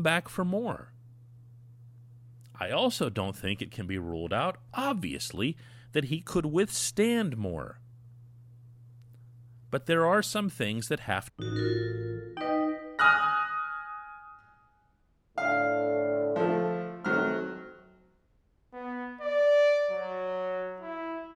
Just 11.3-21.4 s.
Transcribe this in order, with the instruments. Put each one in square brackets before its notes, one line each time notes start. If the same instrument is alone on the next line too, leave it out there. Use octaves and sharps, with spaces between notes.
[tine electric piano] A1 [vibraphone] D#4 F#4
[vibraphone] F4 A4 A#4
[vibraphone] D#4 B4 [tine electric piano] D#5 G5
[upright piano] G#5 D#6 F6 F#6 A#6
[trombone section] A2 D3 [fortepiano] F5
[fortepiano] F3 A3
[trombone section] D#3 A3 C4 [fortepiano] F#3 F6
[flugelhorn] B3
D5
F#3
E4